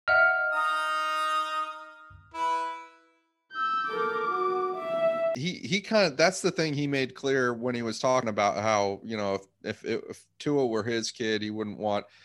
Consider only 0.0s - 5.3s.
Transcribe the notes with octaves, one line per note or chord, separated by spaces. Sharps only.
D#5 E5 F#5 F6
D#4 A#5 D#6
E4 B4
E6 G6
A4 A#4 D6
F#4
E5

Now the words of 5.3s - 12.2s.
He he kind of that's the thing he made clear when he was talking about how you know if if, if Tua were his kid, he wouldn't want.